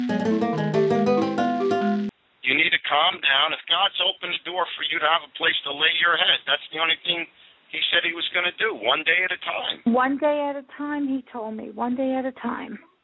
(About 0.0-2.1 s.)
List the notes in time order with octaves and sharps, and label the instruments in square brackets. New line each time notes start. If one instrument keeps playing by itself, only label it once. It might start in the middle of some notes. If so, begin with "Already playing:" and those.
Already playing: [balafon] B3
[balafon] F#3 [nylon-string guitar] G#3
[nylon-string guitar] G#3
A3
[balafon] E4
[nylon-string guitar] A#3
[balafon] D#3
[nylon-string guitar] G#3
[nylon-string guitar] A3 [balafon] G4
[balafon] G#3 [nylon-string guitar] A#3
[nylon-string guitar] B3
[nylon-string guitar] C4 [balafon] E4
[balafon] B3 [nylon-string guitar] F4
[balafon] G4
[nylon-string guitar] F4
[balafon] G#3